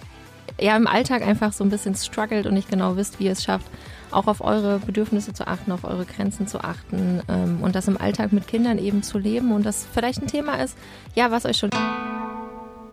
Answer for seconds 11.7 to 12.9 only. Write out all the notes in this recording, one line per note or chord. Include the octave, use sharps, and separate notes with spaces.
A3 B3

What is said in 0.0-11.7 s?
ja im Alltag einfach so ein bisschen struggelt und nicht genau wisst, wie ihr es schafft, auch auf eure Bedürfnisse zu achten, auf eure Grenzen zu achten ähm, und das im Alltag mit Kindern eben zu leben und das vielleicht ein Thema ist, ja, was euch schon